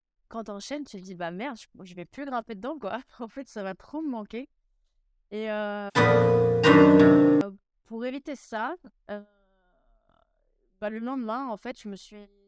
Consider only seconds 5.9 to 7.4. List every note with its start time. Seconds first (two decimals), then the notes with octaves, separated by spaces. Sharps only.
5.95 F2 A#2 B3 B4 A5
6.63 F#2 D#3 D4 B4 C5 A#5
6.99 C3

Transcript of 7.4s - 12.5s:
pour éviter ça, bah, le lendemain, en fait, je me suis